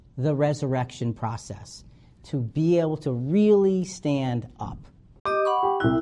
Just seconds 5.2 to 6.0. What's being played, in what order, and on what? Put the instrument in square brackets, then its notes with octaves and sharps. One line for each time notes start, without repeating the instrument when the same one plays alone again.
[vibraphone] G4 D#5 D#6 [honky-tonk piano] D6
[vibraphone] F#5 B5 C#6
[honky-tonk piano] G4
[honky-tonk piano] C2 F#6 [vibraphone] E4